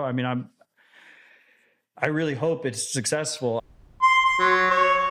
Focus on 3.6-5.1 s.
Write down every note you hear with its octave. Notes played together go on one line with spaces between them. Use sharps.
C6
C6
F#3
C#5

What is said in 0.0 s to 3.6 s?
I mean i'm I really hope it's successful.